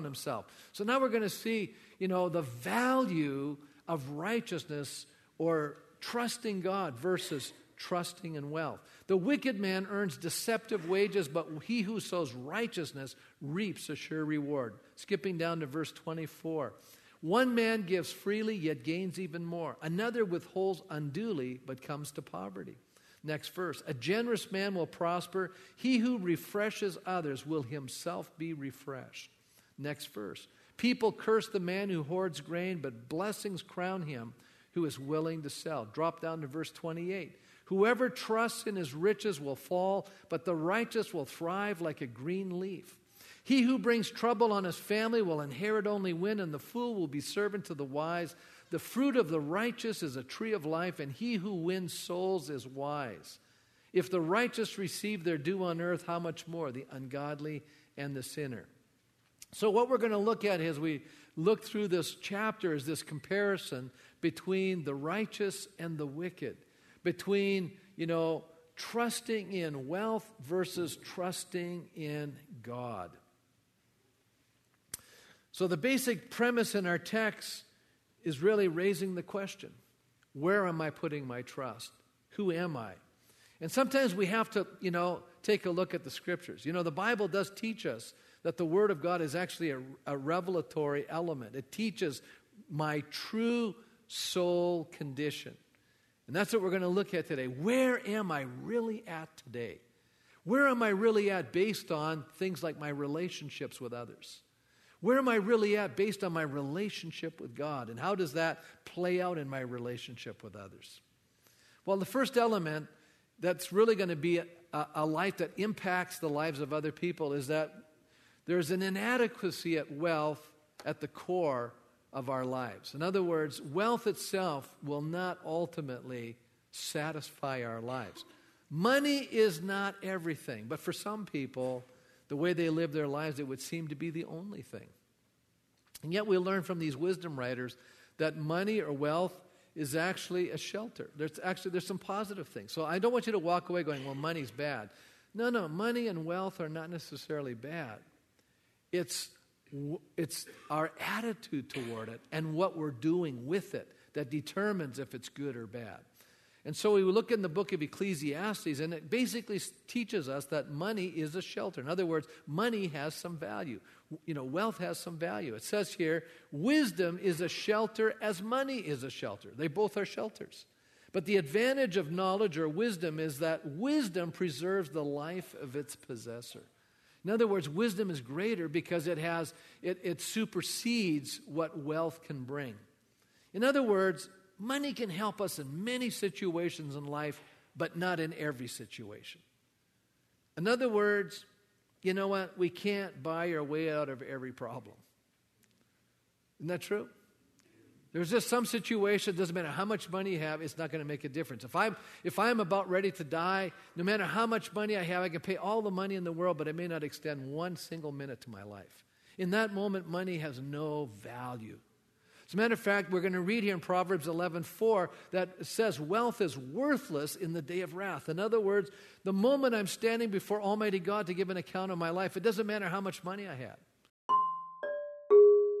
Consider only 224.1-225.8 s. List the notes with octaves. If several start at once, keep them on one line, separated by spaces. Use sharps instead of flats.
C6
D5
G#4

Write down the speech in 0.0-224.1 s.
himself. So now we're going to see, you know, the value of righteousness or trusting God versus trusting in wealth. The wicked man earns deceptive wages, but he who sows righteousness reaps a sure reward. Skipping down to verse 24. One man gives freely, yet gains even more. Another withholds unduly, but comes to poverty. Next verse. A generous man will prosper. He who refreshes others will himself be refreshed. Next verse. People curse the man who hoards grain, but blessings crown him who is willing to sell. Drop down to verse 28. Whoever trusts in his riches will fall, but the righteous will thrive like a green leaf. He who brings trouble on his family will inherit only wind, and the fool will be servant to the wise. The fruit of the righteous is a tree of life, and he who wins souls is wise. If the righteous receive their due on earth, how much more the ungodly and the sinner? So, what we're going to look at as we look through this chapter is this comparison between the righteous and the wicked, between, you know, trusting in wealth versus trusting in God. So, the basic premise in our text is really raising the question where am I putting my trust? Who am I? And sometimes we have to, you know, take a look at the scriptures. You know, the Bible does teach us that the Word of God is actually a, a revelatory element, it teaches my true soul condition. And that's what we're going to look at today. Where am I really at today? Where am I really at based on things like my relationships with others? Where am I really at based on my relationship with God? And how does that play out in my relationship with others? Well, the first element that's really going to be a, a life that impacts the lives of other people is that there's an inadequacy at wealth at the core of our lives. In other words, wealth itself will not ultimately satisfy our lives. Money is not everything, but for some people, the way they live their lives, it would seem to be the only thing. And yet, we learn from these wisdom writers that money or wealth is actually a shelter. There's actually there's some positive things. So I don't want you to walk away going, "Well, money's bad." No, no, money and wealth are not necessarily bad. It's it's our attitude toward it and what we're doing with it that determines if it's good or bad. And so we look in the book of Ecclesiastes, and it basically teaches us that money is a shelter. In other words, money has some value. You know, wealth has some value. It says here, wisdom is a shelter as money is a shelter. They both are shelters. But the advantage of knowledge or wisdom is that wisdom preserves the life of its possessor. In other words, wisdom is greater because it has it, it supersedes what wealth can bring. In other words, money can help us in many situations in life, but not in every situation. In other words, you know what? We can't buy our way out of every problem. Isn't that true? There's just some situation, doesn't matter how much money you have, it's not going to make a difference. If I'm, if I'm about ready to die, no matter how much money I have, I can pay all the money in the world, but it may not extend one single minute to my life. In that moment, money has no value. As a matter of fact, we're going to read here in Proverbs 11:4 that says wealth is worthless in the day of wrath. In other words, the moment I'm standing before Almighty God to give an account of my life, it doesn't matter how much money I had.